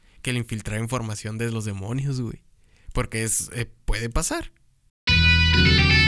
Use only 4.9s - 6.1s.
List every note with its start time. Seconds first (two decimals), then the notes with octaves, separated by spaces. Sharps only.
5.08 E1 B4
5.54 D2 C3 F#3 B4
5.66 A4
5.79 G4
5.90 A4